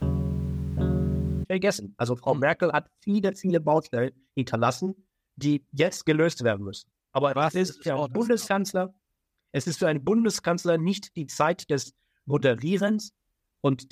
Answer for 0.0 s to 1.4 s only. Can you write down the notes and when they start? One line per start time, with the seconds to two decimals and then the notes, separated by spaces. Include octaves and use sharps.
0.02 D#2 C#3 F#3
0.78 D#2 C#3 F#3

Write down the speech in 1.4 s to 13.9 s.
vergessen. Also Frau mhm. Merkel hat viele, viele Baustellen hinterlassen, die jetzt gelöst werden müssen. Aber was ist einen Bundeskanzler? Es ist für einen Bundeskanzler nicht die Zeit des Moderierens und